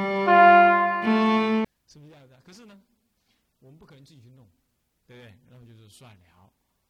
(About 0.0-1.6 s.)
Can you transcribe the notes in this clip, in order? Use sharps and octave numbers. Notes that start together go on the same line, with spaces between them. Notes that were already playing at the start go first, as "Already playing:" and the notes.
Already playing: G3
F4
A3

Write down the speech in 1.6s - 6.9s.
是不是这样的？可是呢，我们不可能自己去弄，对不对？那么就是算了，